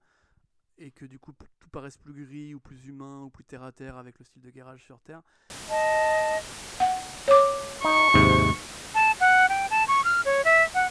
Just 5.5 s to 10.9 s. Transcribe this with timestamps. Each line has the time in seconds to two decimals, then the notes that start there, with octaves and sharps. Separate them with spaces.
5.70 D#5 A5
6.80 F#5
7.28 C#5 D6
7.84 D#4 C#6
8.14 D#2 G#2 C3
8.95 A5
9.20 F#5
9.49 G5
9.71 A5
9.88 C#6
10.05 F6
10.25 C#5
10.45 E5
10.75 F#5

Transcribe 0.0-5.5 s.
et que du coup tout paraisse plus gris ou plus humain ou plus terre à terre avec le style de garage sur Terre.